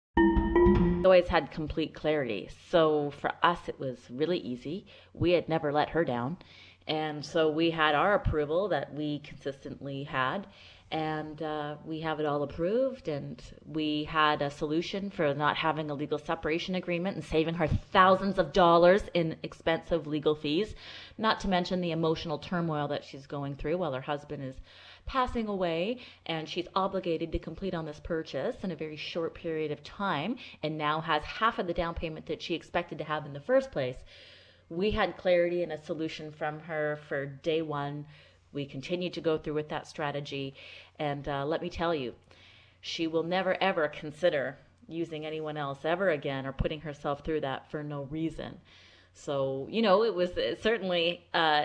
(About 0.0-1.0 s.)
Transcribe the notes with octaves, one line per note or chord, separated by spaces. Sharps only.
G3 E4
A3
F4
G3
F3